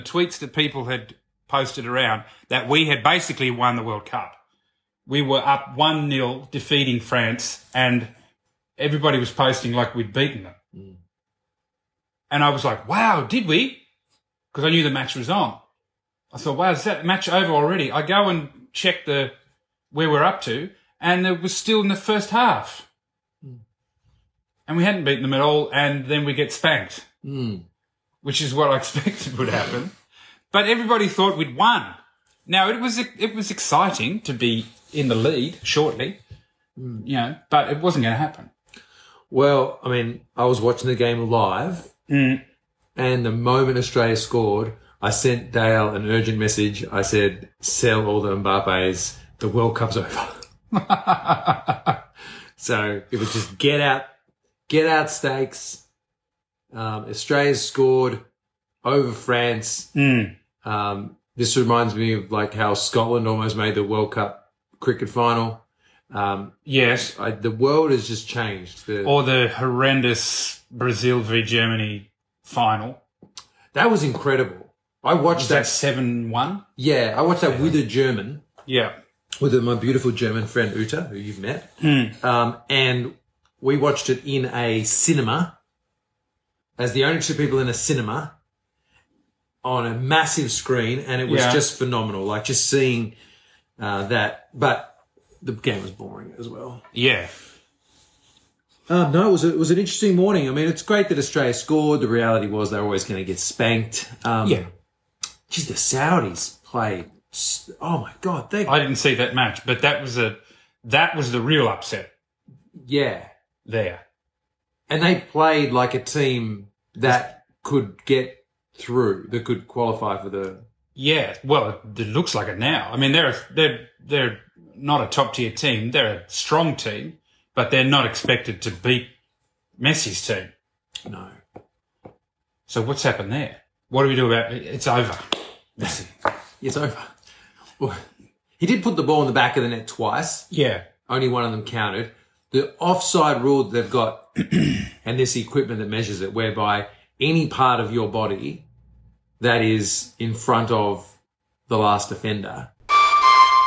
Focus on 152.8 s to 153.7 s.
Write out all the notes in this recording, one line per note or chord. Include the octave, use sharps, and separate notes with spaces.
D6
C6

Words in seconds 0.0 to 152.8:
the tweets that people had posted around that we had basically won the World Cup. We were up 1 0 defeating France and everybody was posting like we'd beaten them. Mm. And I was like, wow, did we? Because I knew the match was on. I thought, wow, is that match over already? I go and check the where we're up to, and it was still in the first half. And we hadn't beaten them at all, and then we get spanked which is what I expected would happen. But everybody thought we'd won. Now it was it was exciting to be in the lead shortly, you know, but it wasn't going to happen. Well, I mean, I was watching the game live, Mm. And the moment Australia scored, I sent Dale an urgent message. I said, "Sell all the Mbappe's. The World Cup's over." so it was just get out, get out stakes. Um, Australia scored over France. Mm. Um, this reminds me of like how Scotland almost made the World Cup cricket final. Um, Yes, I, the world has just changed. The, or the horrendous Brazil v Germany final. that was incredible. I watched Was that. that seven one? Yeah, I watched that with a German, Yeah. with my beautiful German friend Uta, who you've met. Hmm. Um, and we watched it in a cinema, as the only two people in a cinema, on a massive screen, and it was Yeah. just phenomenal. Like just seeing uh, that, but the game was boring as well. Yeah. Um, no, it was a, it was an interesting morning. I mean, it's great that Australia scored. The reality was they were always going to get spanked. Um, Yeah. Geez, the Saudis played. Oh my god, they I didn't see that match, but that was a that was the real upset yeah, there. and they played like a team that could get through, that could qualify for the. Yeah, well, it looks like it now. I mean, they're they're they're not a top tier team. They're a strong team, but they're not expected to beat Messi's team. No, So what's happened there? What do we do about it? It's over. Messi. it's over. Well, He did put the ball in the back of the net twice. Yeah, Only one of them counted. The offside rule that they've got, and this equipment that measures it, whereby any part of your body that is in front of the last offender